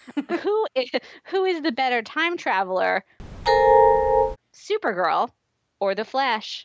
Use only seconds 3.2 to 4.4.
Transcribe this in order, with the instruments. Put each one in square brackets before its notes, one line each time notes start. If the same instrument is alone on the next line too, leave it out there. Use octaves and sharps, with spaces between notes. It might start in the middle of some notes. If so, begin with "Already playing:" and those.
[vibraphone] A4 A#4 C5 G#5 A#5